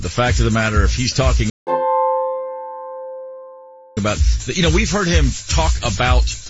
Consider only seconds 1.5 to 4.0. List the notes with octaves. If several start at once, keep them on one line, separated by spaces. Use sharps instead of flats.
C5 A5 C6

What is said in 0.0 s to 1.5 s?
The fact of the matter, if he's talking